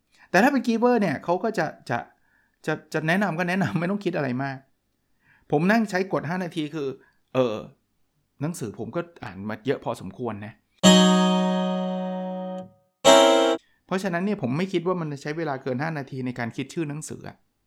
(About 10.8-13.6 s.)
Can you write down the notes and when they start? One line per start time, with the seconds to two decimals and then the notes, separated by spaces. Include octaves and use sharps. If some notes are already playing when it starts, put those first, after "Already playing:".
10.84 F#3 D#4 D#5 G#5
13.05 C4 C#4 E4 A#4 C5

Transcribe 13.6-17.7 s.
เพราะฉะนั้นเนี่ยผมไม่คิดว่ามันจะใช้เวลาเกิน 5 นาทีในการคิดชื่อหนังสือ